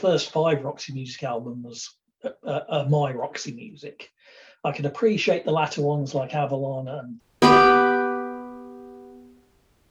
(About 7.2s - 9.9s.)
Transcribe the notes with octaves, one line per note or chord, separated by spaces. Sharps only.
B3 G4 B4